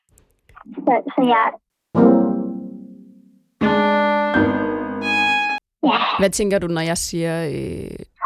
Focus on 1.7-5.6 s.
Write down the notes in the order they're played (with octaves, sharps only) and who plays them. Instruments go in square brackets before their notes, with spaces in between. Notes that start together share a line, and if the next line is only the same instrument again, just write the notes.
[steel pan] E3 F#3 G3 A#3 C4
[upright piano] G#3 [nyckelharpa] D4
[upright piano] G#1 B3 G6
[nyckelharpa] G#5